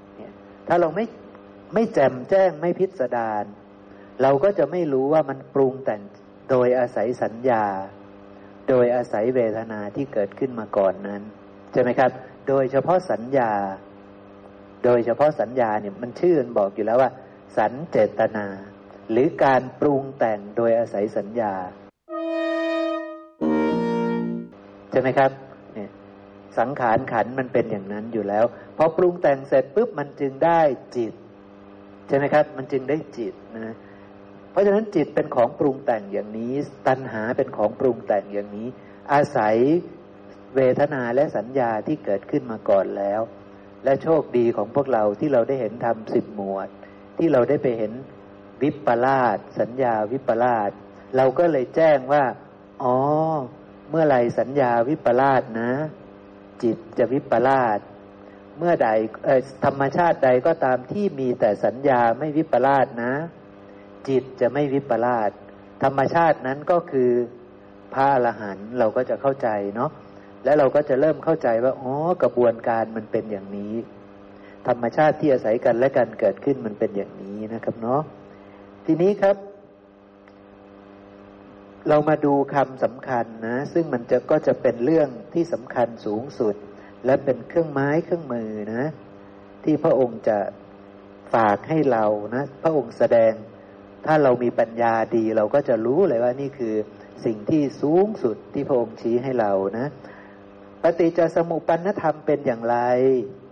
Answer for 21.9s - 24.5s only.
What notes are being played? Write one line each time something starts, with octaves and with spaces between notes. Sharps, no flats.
E4 D#5
D#2 D4 A#4
A#1